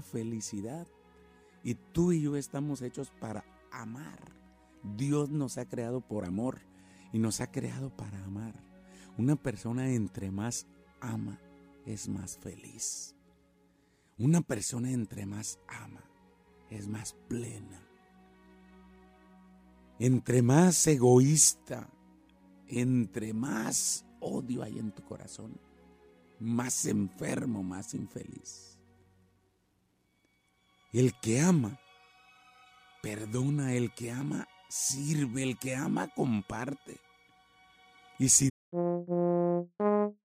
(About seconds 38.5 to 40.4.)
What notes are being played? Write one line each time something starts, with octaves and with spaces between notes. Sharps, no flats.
F3
F3
G#3